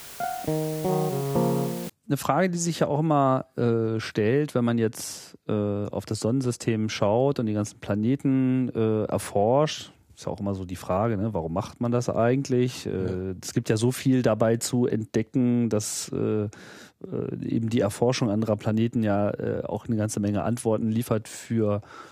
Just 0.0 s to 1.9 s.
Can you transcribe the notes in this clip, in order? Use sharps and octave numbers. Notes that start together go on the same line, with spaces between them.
F5 F#5
D#3
D#3 F#3
C#3
F3 A#3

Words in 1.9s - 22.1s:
eine Frage, die sich ja auch immer äh, stellt, wenn man jetzt äh, auf das Sonnensystem schaut und die ganzen Planeten äh, erforscht, ist ja auch immer so die Frage, ne? warum macht man das eigentlich? Ja. Äh, es gibt ja so viel dabei zu entdecken, dass äh, eben die Erforschung anderer Planeten ja äh, auch eine ganze Menge Antworten liefert für